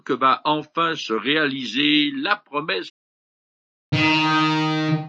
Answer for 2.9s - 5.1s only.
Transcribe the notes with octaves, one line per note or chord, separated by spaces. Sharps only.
D#3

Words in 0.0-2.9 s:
que va enfin se réaliser la promesse